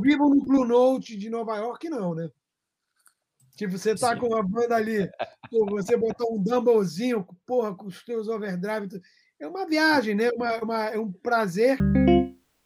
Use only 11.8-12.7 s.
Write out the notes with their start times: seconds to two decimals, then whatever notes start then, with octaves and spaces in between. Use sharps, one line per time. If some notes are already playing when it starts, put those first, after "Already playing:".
Already playing: D2 D3 G3
11.95 C4
12.07 F4